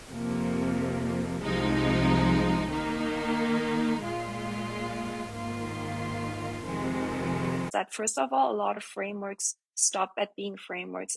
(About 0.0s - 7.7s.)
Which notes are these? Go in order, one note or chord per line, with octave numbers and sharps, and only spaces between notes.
F2 C3 F3 A#3
C2 C3 F3 G#3 D#4
D#3 A#3 D#4
A#2 G#3 F4
G#2 D#3 A#3 F4
F2 C3 D#3 G#3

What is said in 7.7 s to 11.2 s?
that, first of all, a lot of frameworks stop at being frameworks